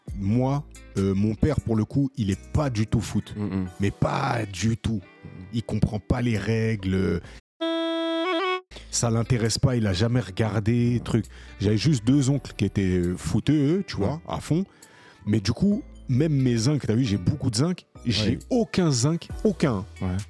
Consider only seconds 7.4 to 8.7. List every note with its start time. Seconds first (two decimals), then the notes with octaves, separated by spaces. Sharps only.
7.62 E4
8.25 F#4
8.33 E4
8.40 G4
8.44 F#4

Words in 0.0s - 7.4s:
moi, euh, mon père, pour le coup, il est pas du tout foot. Mm, mm. Mais pas du tout. Il comprend pas les règles,